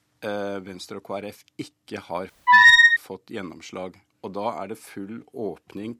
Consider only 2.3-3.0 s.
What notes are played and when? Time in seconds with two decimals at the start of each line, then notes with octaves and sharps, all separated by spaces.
2.47 B5
2.52 A6
2.57 A#6